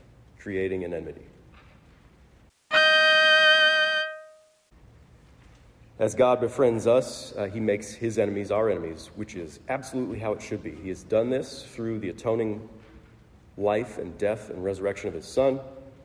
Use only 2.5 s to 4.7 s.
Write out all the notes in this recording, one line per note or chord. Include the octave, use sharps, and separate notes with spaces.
D#5 G6